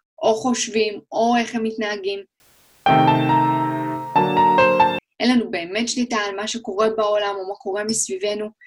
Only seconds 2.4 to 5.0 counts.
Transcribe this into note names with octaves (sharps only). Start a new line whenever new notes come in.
C3 D#3 A3 G5
A5
A#5
D3 F#3 A#3 A5
A#5
C5
A5